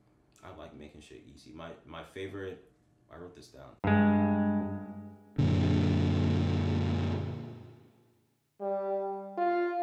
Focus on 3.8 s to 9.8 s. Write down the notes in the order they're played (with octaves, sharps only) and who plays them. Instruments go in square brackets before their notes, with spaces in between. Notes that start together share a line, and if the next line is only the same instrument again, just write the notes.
[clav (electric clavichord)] G2 G#3
[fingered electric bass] F#2 A#2 D3
[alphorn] G3
F4